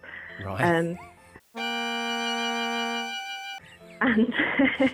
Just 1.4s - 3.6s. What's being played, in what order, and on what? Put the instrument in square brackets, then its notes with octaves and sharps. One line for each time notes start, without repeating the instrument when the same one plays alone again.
[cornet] A#3 [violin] G5 F#6